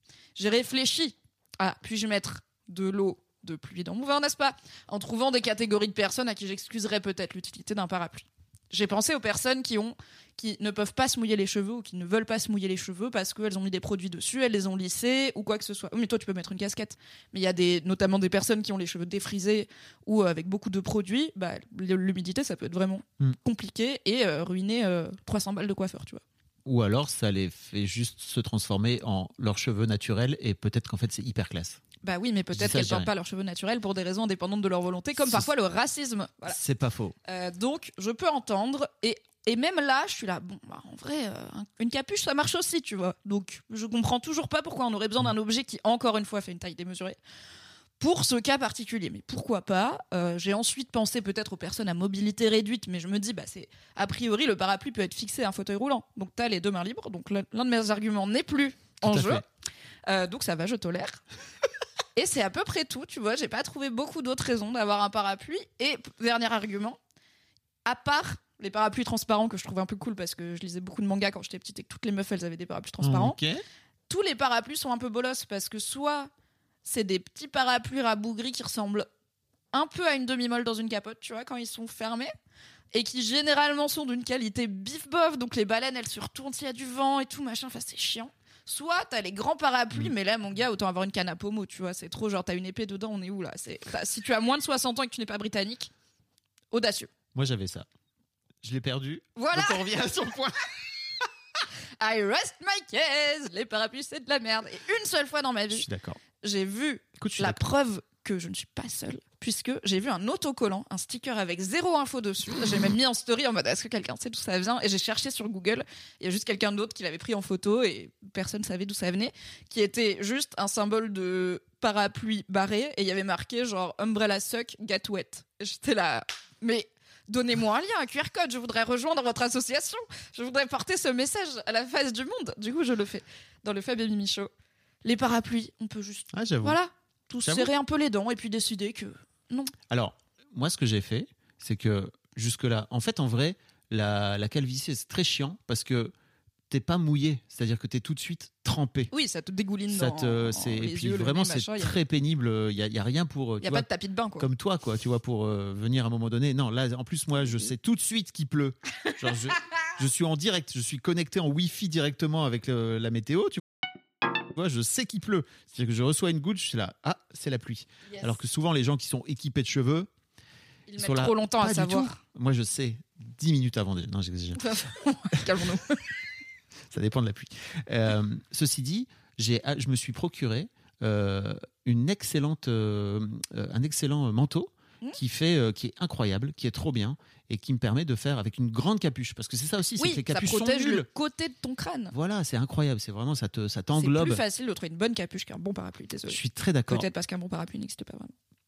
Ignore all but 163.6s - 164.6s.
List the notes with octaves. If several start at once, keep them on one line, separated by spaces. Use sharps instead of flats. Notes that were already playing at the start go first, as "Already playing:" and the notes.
F#5
C3 F3 A#3 C#4 E4 G#5
A5